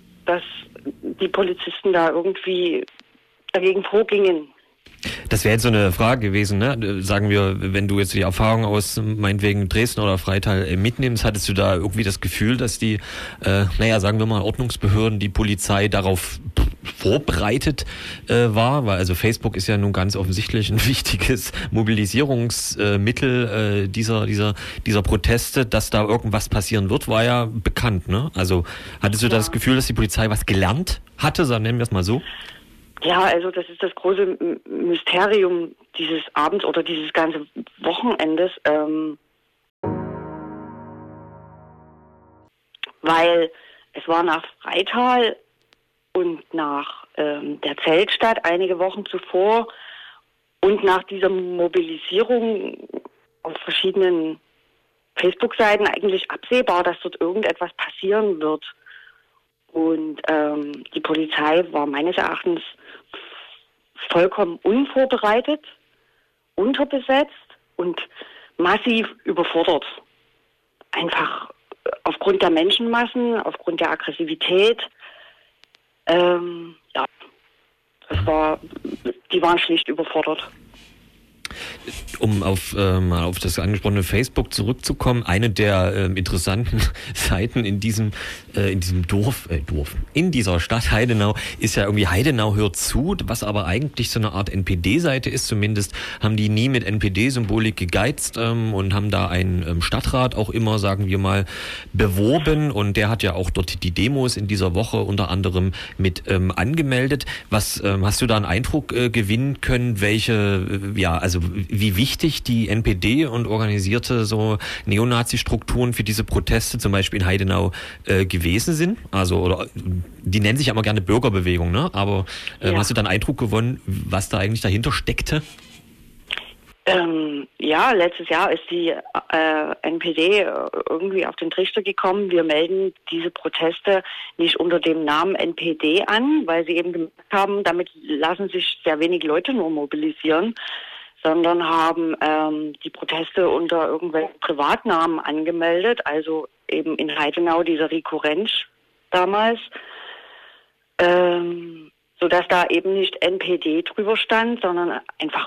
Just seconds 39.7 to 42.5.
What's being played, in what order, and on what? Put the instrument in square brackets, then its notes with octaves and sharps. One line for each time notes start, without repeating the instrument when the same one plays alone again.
[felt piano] D#2 G#2 F#3